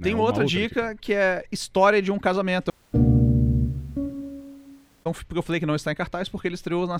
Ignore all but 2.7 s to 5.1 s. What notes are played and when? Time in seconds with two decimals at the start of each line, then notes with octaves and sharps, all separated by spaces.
2.94 C#2 B2 A#3 D4
3.97 C#4